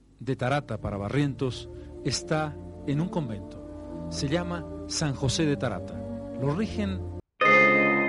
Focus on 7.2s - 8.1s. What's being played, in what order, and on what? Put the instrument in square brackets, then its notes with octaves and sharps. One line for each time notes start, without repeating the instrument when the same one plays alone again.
[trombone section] C#2 D3 [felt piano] G#3 C5 [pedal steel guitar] D#5 [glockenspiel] A6 C7